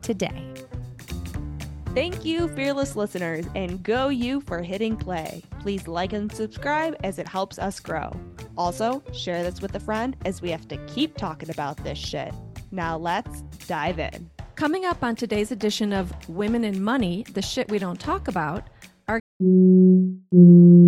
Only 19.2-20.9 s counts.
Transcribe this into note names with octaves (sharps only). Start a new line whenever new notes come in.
F#3
F3